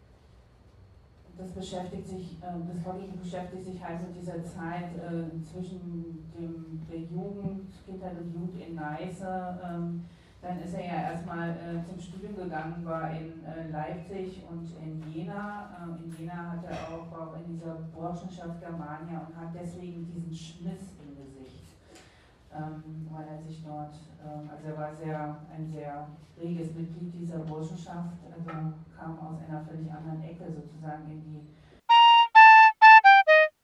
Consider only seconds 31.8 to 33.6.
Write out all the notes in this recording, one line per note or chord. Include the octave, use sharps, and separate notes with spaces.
A#5
A5
A5
G5
D#5